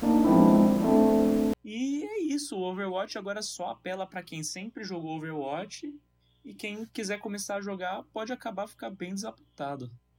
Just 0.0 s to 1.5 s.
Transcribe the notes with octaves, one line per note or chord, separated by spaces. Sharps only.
A#3 D4 D#4
F3 G#3 B3 C4 D4 E4
A3 C4 D4